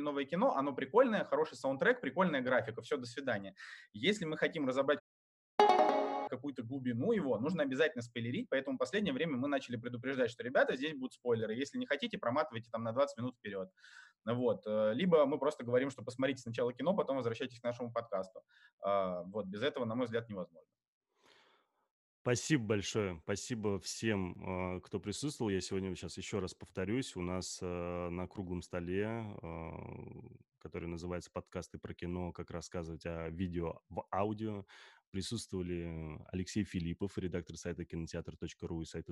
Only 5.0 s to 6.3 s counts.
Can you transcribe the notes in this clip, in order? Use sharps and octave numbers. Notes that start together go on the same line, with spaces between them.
G#4
F#4
D#4
C#4